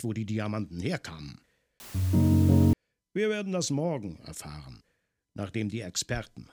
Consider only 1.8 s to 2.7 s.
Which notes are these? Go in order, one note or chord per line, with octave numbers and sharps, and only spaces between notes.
F#2
C#3 F#3 A#3 D#4
F#2
C#3 F#3 A#3 D#4